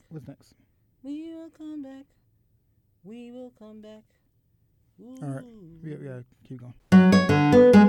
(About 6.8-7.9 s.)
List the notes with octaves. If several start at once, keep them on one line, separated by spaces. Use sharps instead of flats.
F#3
C#5
D3
B3
G#3